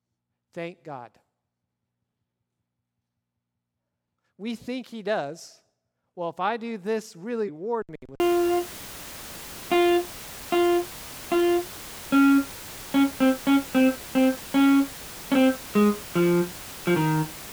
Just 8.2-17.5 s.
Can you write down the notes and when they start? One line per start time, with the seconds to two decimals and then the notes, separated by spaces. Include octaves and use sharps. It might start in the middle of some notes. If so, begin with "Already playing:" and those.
Already playing: F4
9.72 F4
10.52 F4
11.32 F4
12.12 C#4
12.94 C#4
13.20 C4
13.47 C#4
13.75 C4
14.15 C4
14.54 C#4
15.32 C#4
15.35 C4
15.75 G#3
16.15 F3
16.87 F3
16.96 D#3